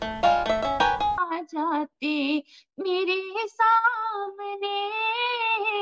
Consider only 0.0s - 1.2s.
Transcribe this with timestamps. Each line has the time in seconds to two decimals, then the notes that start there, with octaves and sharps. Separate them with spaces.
0.02 A3
0.23 G3 G#3 F4 F5
0.46 A3 E5
0.62 C#4 E5
0.80 G4 A#4 B4 C#5 G#5
1.00 G#4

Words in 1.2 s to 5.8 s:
जाते मेरे सामने।